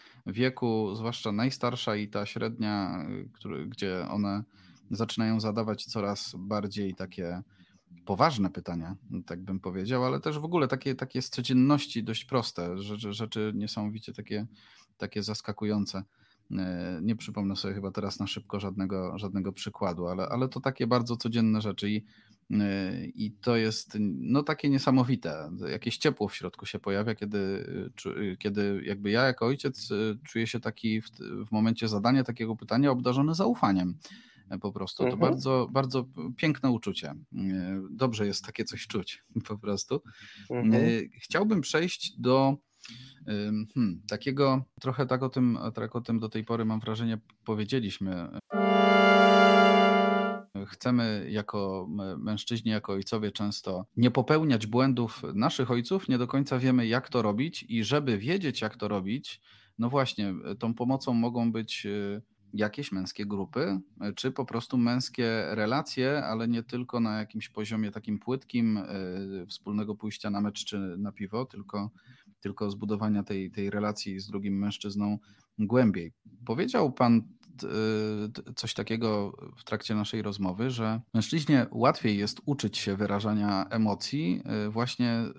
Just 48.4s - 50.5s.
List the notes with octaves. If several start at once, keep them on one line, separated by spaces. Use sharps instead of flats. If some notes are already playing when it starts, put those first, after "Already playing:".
G3 A3 G#4 B4 D5 F5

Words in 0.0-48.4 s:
wieku, zwłaszcza najstarsza i ta średnia, e, który, gdzie one zaczynają zadawać coraz bardziej takie poważne pytania, tak bym powiedział, ale też w ogóle takie, takie z codzienności dość proste, rzeczy, rzeczy niesamowicie takie, takie zaskakujące. E, nie przypomnę sobie chyba teraz na szybko żadnego, żadnego przykładu, ale, ale to takie bardzo codzienne rzeczy i, e, i to jest no takie niesamowite. Jakieś ciepło w środku się pojawia, kiedy, kiedy jakby ja jako ojciec e, czuję się taki w, w momencie zadania takiego pytania obdarzony zaufaniem po prostu. To mhm. bardzo, bardzo piękne uczucie. Dobrze jest takie coś czuć po prostu. Mhm. Chciałbym przejść do Hmm, takiego trochę tak o, tym, tak o tym do tej pory mam wrażenie powiedzieliśmy.